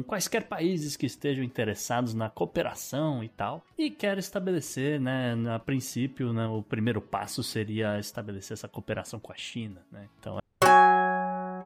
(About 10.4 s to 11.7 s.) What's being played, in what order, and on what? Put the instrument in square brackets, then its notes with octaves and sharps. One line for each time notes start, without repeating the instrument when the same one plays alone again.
[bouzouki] F#3 G#5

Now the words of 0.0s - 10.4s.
quaisquer países que estejam interessados na cooperação e tal, e quer estabelecer, né, a princípio, né, o primeiro passo seria estabelecer essa cooperação com a China, né? Então